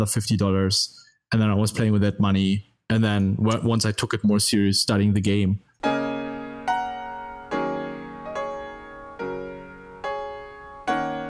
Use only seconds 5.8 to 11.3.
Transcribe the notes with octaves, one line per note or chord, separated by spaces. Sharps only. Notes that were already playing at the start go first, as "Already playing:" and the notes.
C#3 A#3 C#4 D#5 G#5
F#5 A#5
D#3 F#3 A#3 C#4 G#4 C#5
D#5
G#4 C#5
C#3 F#3 C#4 A#4
G#4 C#5
D#3 A#3 C#4 C#5 F#5